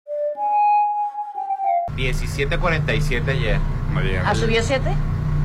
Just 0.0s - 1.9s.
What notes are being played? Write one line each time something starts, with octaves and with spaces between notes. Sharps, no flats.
D5
G#5
G#5
G#5
G5
G5
F5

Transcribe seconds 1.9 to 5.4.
17.47 ayer. Digas. ¿Ah, subió 7?